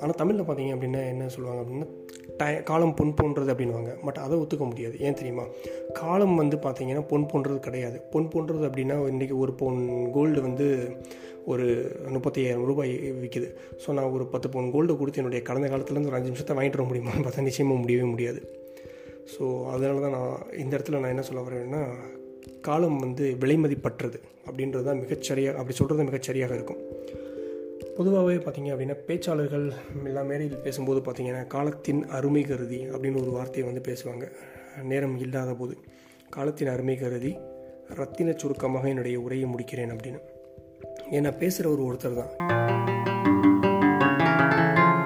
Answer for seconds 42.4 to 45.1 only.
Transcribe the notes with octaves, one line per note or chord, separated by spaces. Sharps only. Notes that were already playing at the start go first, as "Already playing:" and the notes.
Already playing: F3
A#2 D5
G3
G3
G3
G2
G2
G3
D3
C#3 C#5
E3
A#4
C#3
A4
E3
F3 F4